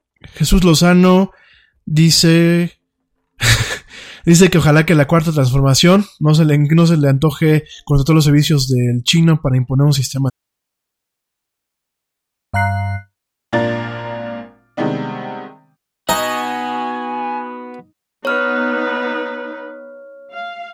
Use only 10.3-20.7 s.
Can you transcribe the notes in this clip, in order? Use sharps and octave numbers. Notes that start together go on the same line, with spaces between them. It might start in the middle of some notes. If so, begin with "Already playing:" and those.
G2 F5 A#5 F#6 C7
G#1 A#2 D4 F4 A#4 A6
C3 D#3 G3 G#3 B3 D4
B3 D#4 F#4 D#5 G#5
B3 D#4 B4 C#5 F6
F5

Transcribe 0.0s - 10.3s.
Jesús Lozano dice, dice que ojalá que la cuarta transformación no se le, no se le antoje contra todos los servicios del chino para imponer un sistema